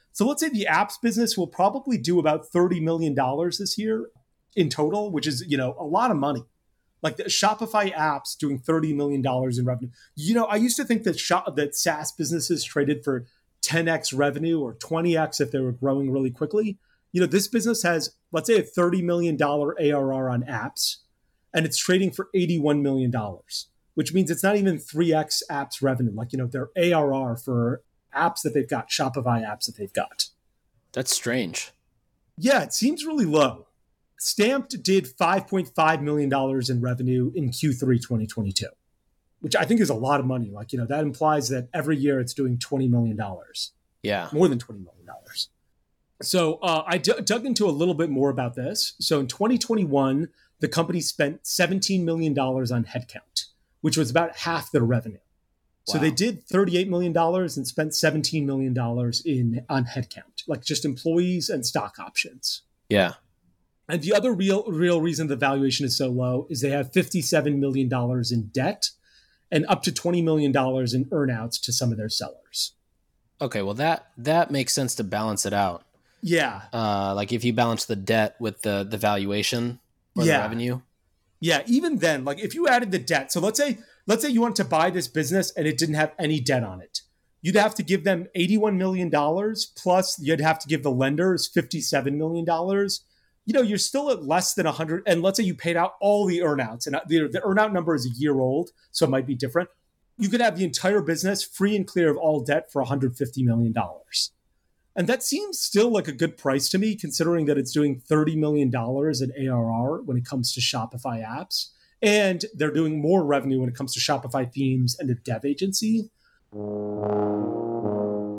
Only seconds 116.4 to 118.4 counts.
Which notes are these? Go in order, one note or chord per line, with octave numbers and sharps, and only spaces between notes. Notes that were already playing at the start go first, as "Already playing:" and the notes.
G#2
G#2
A#2
G#2